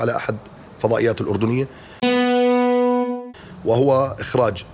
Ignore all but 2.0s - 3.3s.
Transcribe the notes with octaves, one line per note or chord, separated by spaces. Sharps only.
B3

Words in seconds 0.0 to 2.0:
على أحد فضائيات الأردنية